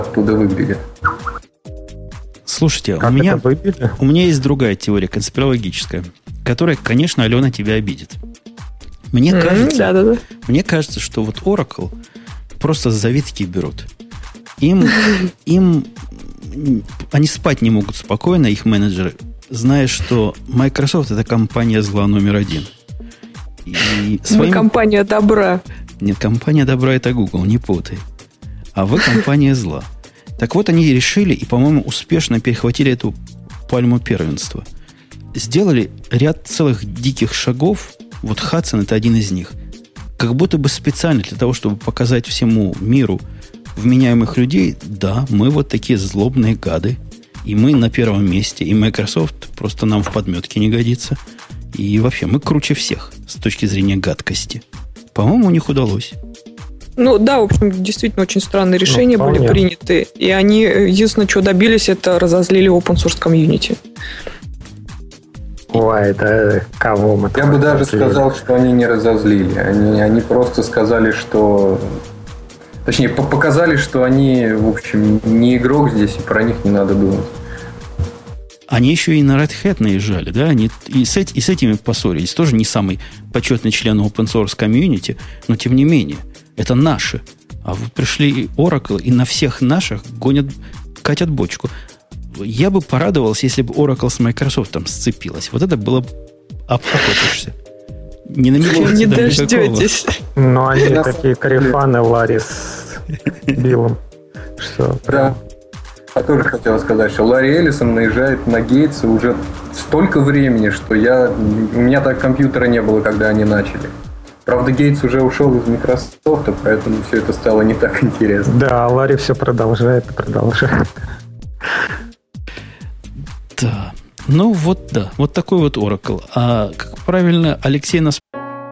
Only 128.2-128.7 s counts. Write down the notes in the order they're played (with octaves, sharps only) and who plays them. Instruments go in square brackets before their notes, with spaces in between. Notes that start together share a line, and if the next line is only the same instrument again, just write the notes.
[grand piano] B2 C#4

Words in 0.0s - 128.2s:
оттуда выглядит. Слушайте, Как у меня, у меня есть другая теория конспирологическая, которая, конечно, Алена тебя обидит. Мне кажется, Да-да-да. мне кажется, что вот Oracle просто завитки берут. Им, им они спать не могут спокойно, их менеджеры, зная, что Microsoft это компания зла номер один. И Мы своим- компания добра. Нет, компания добра это Google, не путай. А вы компания зла. Так вот, они решили и, по-моему, успешно перехватили эту пальму первенства. Сделали ряд целых диких шагов. Вот Хадсон это один из них. Как будто бы специально для того, чтобы показать всему миру вменяемых людей, да, мы вот такие злобные гады. И мы на первом месте, и Microsoft просто нам в подметке не годится. И вообще, мы круче всех с точки зрения гадкости. По-моему, у них удалось. Ну да, в общем, действительно очень странные ну, решения ну, были приняты. И они, единственное, что добились, это разозлили open source комьюнити. Ой, это кого мы Я бы даже сказал, что они не разозлили. Они, они просто сказали, что... Точнее, показали, что они, в общем, не игрок здесь, и про них не надо думать. Они еще и на Red Hat наезжали, да? Они и с, и с этими поссорились. Тоже не самый почетный член open source комьюнити, но тем не менее, это наши. А вот пришли Oracle и на всех наших гонят, катят бочку я бы порадовался, если бы Oracle с Microsoft там сцепилась. Вот это было бы охотишься. Не намечается Не дождетесь. Но они такие карифаны Ларри с Биллом. Что да. Я тоже хотел сказать, что Ларри Эллисон наезжает на Гейтса уже столько времени, что я, у меня так компьютера не было, когда они начали. Правда, Гейтс уже ушел из Microsoft, поэтому все это стало не так интересно. Да, Ларри все продолжает и продолжает. Да. Ну вот да, вот такой вот Oracle. А как правильно Алексей нас